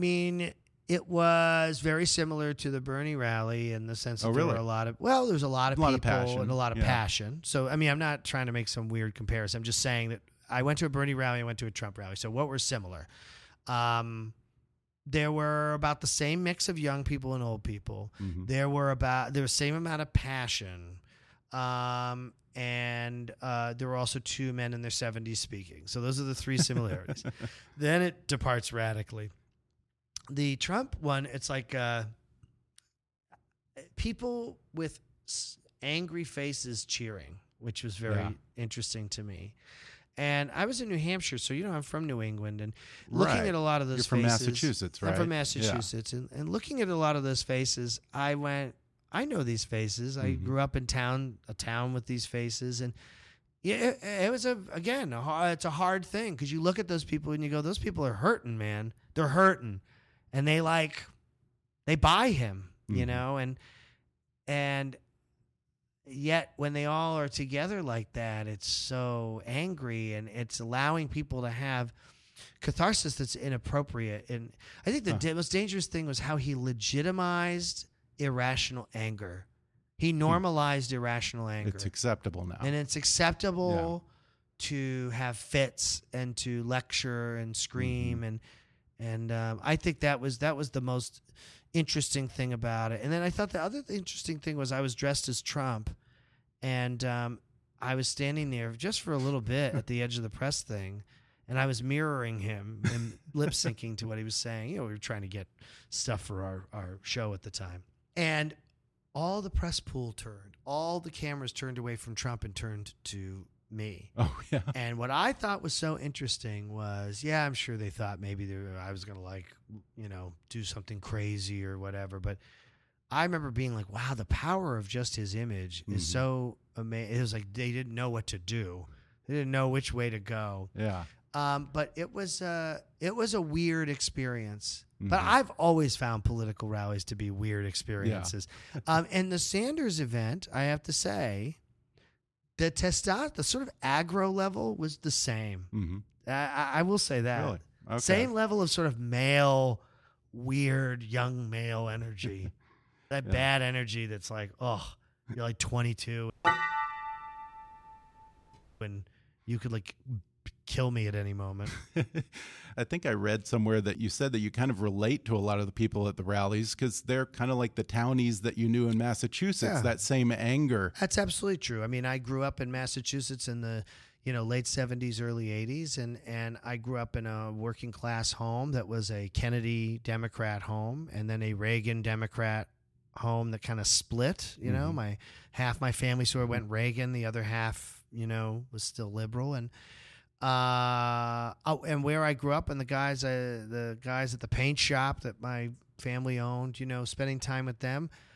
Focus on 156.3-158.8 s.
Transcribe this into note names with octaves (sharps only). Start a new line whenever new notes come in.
A5 D6 E6 F#6 A#6 B6